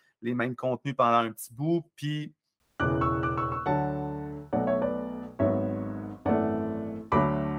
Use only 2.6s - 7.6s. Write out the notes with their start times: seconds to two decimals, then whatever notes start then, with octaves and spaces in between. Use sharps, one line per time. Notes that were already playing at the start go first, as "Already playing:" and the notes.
2.80 E1 E2 C#3 E3 D6 F#6
3.01 C#6 E6
3.23 D6 F#6
3.37 C#6 E6
3.52 C#6 E6
3.66 D2 D3 F#3 F#5 A5
4.53 B1 B2 F#3 A3 D5 F#5
4.67 C#5 E5
4.82 B4 D5
5.39 G#1 G#2 F#3 B3 C#5 E5
6.25 G#1 F#2 E3 A3 D5 F#5
7.12 D2 D3 F#3 A3 B5 D6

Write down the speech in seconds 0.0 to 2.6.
les mêmes contenus pendant un petit bout, puis